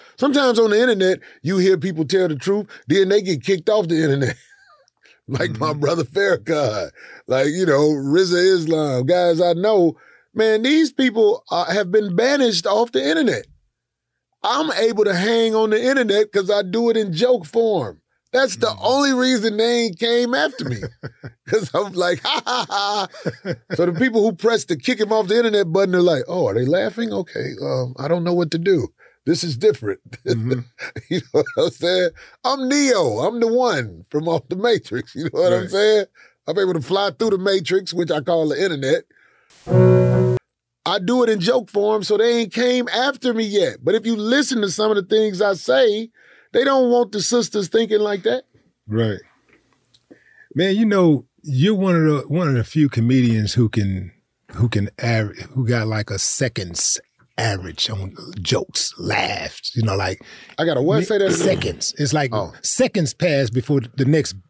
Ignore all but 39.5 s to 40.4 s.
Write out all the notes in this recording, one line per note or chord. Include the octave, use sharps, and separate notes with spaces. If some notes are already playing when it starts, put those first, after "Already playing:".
B2 F#3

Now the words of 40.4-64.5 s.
I do it in joke form, so they ain't came after me yet. But if you listen to some of the things I say, they don't want the sisters thinking like that. Right. Man, you know, you're one of the one of the few comedians who can who can average who got like a seconds average on jokes, laughs, you know, like I got a what say that seconds. It's like oh. seconds pass before the next